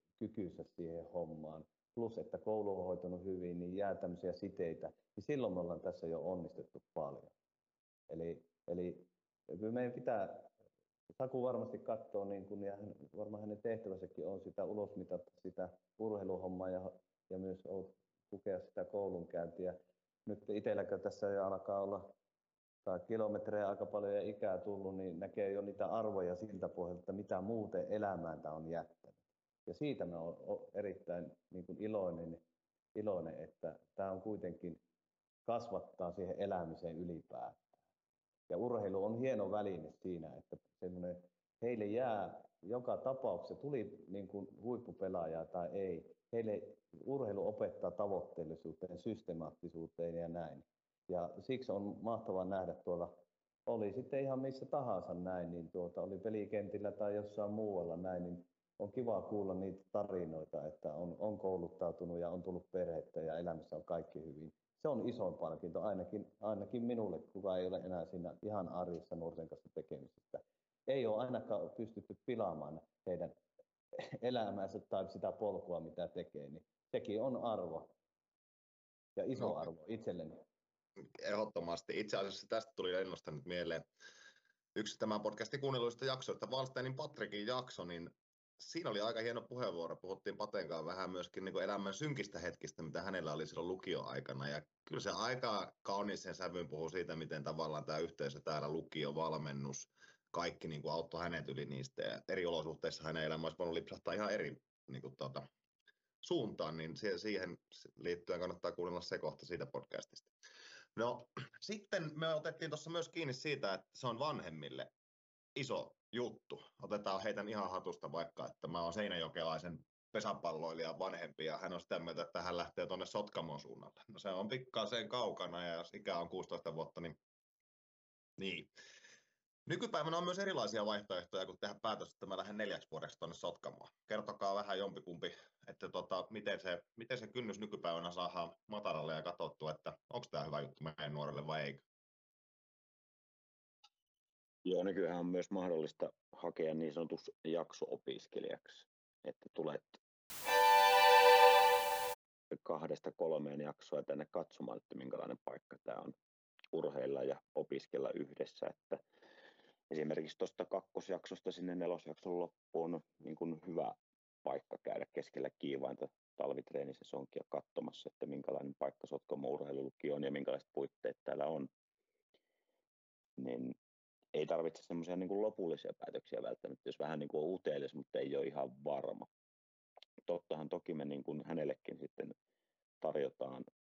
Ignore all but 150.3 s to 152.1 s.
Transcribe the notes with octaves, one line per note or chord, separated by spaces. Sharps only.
B4 D5 G5 A5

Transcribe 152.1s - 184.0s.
kahdesta kolmeen jaksoa tänne katsomaan, että minkälainen paikka tämä on urheilla ja opiskella yhdessä. Että esimerkiksi tuosta kakkosjaksosta sinne nelosjakson loppuun niin kuin hyvä paikka käydä keskellä kiivainta talvitreeninsesonkia katsomassa, että minkälainen paikka Sotkamo urheilulukio on ja minkälaiset puitteet täällä on. Niin ei tarvitse semmoisia niin lopullisia päätöksiä välttämättä, jos vähän niin kuin on utelias, mutta ei ole ihan varma. Tottahan toki me niin kuin hänellekin sitten tarjotaan